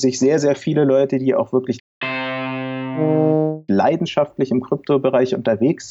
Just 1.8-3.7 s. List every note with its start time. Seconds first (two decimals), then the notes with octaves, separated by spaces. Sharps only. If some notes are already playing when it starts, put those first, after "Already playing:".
2.03 C3 C5
2.97 D#3